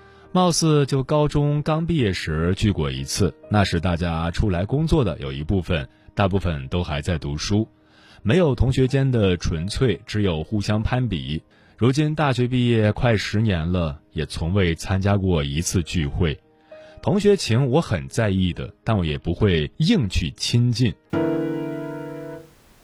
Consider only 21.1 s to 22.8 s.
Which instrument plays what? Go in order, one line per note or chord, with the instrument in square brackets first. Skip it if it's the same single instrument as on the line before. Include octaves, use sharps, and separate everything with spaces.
[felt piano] D3 E3 B3 E4 A#4 B4